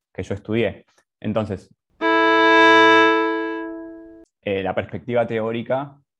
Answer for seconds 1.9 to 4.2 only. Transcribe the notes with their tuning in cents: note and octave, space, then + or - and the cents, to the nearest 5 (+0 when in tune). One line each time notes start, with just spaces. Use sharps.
E4 +0 A4 +0